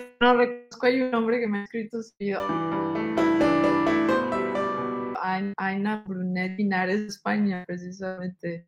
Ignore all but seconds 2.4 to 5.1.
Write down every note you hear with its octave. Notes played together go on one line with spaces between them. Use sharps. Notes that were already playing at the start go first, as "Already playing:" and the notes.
Already playing: G2 D5
E3
G2
A3
G2 E4
E3 D4
G2 D4
A3 E4
B2 C5
G3 E5
G3 D5
B2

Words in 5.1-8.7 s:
Aina Brunet Linares, España, precisamente.